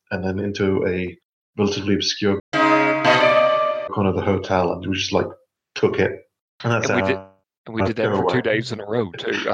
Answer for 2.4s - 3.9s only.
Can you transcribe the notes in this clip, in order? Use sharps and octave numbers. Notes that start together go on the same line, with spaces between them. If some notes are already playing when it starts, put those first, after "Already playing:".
C#3 G#3 D#4
A#2 D#5
D5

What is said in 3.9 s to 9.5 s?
corner of the hotel, and we just like took it. And that's And we did- And we did that for two days in a row too. I